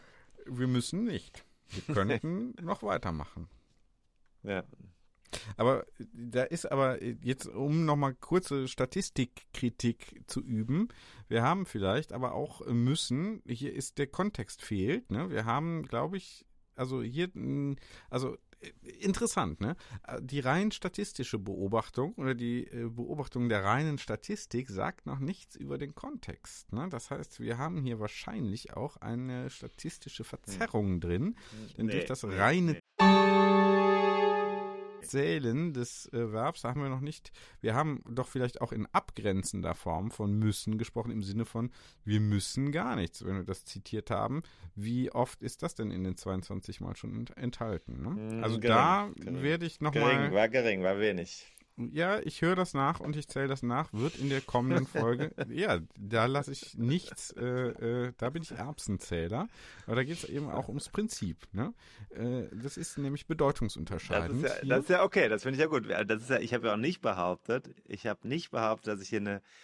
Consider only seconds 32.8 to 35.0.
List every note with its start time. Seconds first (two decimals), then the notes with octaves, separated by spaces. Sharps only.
33.00 G3 G4 G#4 A5 C#6